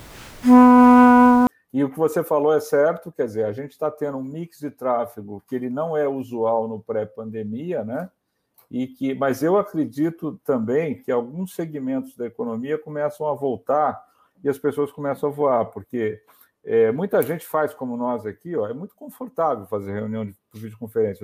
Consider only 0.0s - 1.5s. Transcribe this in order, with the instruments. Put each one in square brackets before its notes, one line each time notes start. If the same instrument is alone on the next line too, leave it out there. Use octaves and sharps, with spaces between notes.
[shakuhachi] B3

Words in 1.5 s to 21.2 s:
E o que você falou é certo, quer dizer, a gente está tendo um mix de tráfego que ele não é usual no pré-pandemia, né? E que, mas eu acredito também que alguns segmentos da economia começam a voltar e as pessoas começam a voar, porque é, muita gente faz como nós aqui, ó, é muito confortável fazer reunião de videoconferência,